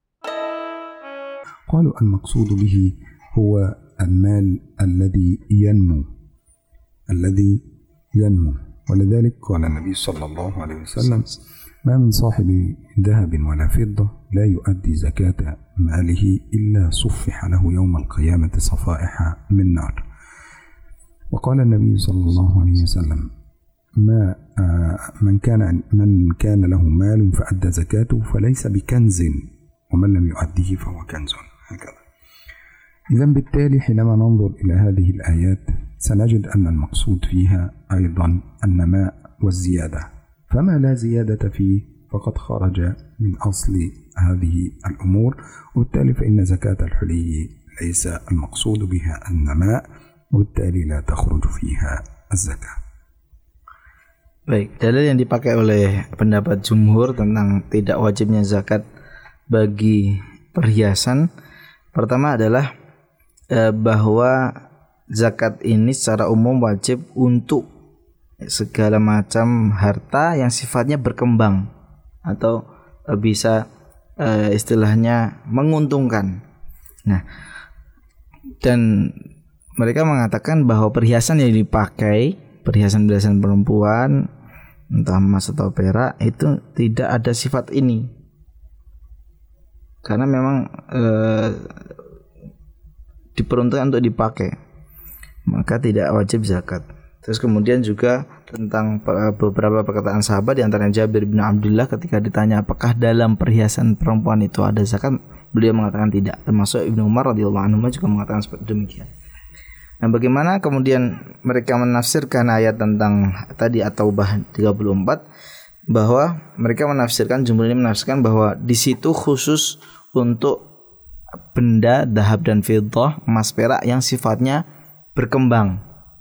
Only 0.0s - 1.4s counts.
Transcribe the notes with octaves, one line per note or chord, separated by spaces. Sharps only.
E4 A4 D#5
C#4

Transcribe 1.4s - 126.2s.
قالوا المقصود به هو المال الذي ينمو الذي ينمو. ولذلك قال النبي صلى الله عليه وسلم ما من صاحب ذهب ولا فضة لا يؤدي زكاة ماله إلا صفح له يوم القيامة صفائح من نار. وقال النبي صلى الله عليه وسلم ما آه، من كان من كان له مال فأدى زكاته فليس بكنز ومن لم يؤديه فهو كنز هكذا. إذا بالتالي حينما ننظر إلى هذه الآيات سنجد أن المقصود فيها أيضا النماء والزيادة. فما لا زيادة فيه؟ فقد خرج من أصل هذه الأمور وبالتالي فإن زكاة الحلي ليس المقصود بها النماء وبالتالي لا تخرج فيها الزكاة. Baik, dalil yang dipakai oleh pendapat jumhur tentang tidak wajibnya zakat bagi perhiasan pertama adalah eh, bahwa zakat ini secara umum wajib untuk segala macam harta yang sifatnya berkembang atau eh, bisa eh, istilahnya menguntungkan. Nah, dan mereka mengatakan bahwa perhiasan yang dipakai perhiasan-perhiasan perempuan entah emas atau perak itu tidak ada sifat ini. Karena memang eh, diperuntukkan untuk dipakai. Maka tidak wajib zakat. Terus kemudian juga tentang eh, beberapa perkataan sahabat di antaranya Jabir bin Abdullah ketika ditanya apakah dalam perhiasan perempuan itu ada zakat beliau mengatakan tidak. Termasuk Ibnu Umar radhiyallahu anhu juga mengatakan seperti demikian Nah, bagaimana kemudian mereka menafsirkan ayat tentang tadi atau bah 34 bahwa mereka menafsirkan jumlah ini menafsirkan bahwa di situ khusus untuk benda dahab dan fiddah emas perak yang sifatnya berkembang.